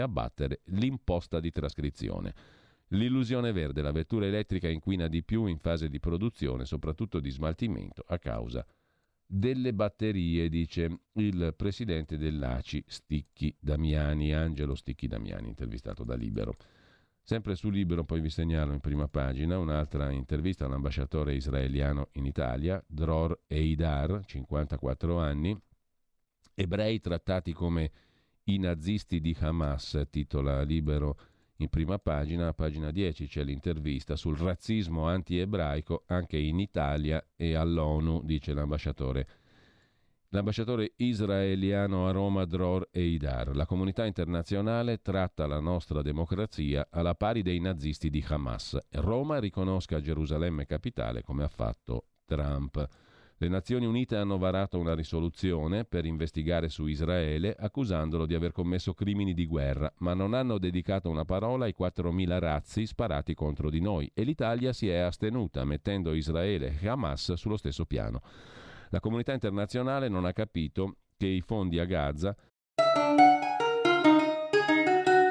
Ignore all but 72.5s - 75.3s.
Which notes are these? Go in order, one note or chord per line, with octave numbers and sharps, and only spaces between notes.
E5
D4
F#5
G#5
A#4
F4
D#4
D#5
G#4
D#4
F#4
F#4